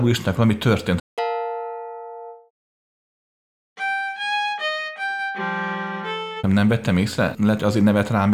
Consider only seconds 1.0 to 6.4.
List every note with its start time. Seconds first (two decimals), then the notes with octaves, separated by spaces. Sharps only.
1.18 A#4 F5 A5
3.78 G5
4.18 G#5
4.60 D#5
4.98 G5
5.35 F3 G3
6.05 A4